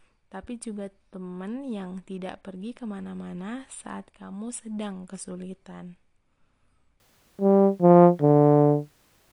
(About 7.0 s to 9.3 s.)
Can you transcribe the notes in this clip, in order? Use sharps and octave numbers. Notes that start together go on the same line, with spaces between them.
G3
F3
D3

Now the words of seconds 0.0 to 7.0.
tapi juga teman yang tidak pergi ke mana-mana saat kamu sedang kesulitan.